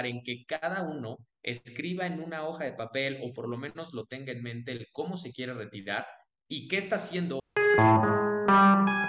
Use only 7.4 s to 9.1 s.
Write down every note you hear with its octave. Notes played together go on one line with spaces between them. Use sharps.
G#4
A2
G#3
G3
G#5